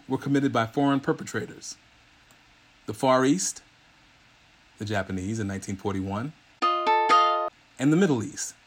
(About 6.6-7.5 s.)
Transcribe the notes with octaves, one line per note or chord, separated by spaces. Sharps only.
F4 D#5
A4
F4 D#5 F5